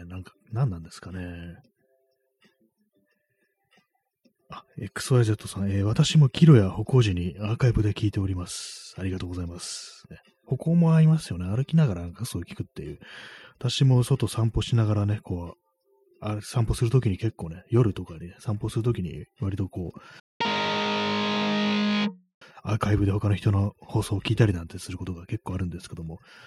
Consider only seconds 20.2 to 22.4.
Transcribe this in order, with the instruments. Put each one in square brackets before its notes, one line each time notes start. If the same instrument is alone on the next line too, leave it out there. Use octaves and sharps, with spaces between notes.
[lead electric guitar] G#3 A#4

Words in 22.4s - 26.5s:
アーカイブで他の人の放送を聞いたりなんてすることが結構あるんですけども、